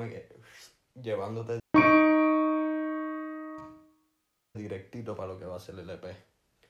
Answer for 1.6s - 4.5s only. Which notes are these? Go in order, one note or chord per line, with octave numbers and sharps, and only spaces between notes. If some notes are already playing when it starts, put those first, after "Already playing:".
D#4 C#6 D7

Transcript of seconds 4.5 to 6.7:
directito para lo que va a ser el EP.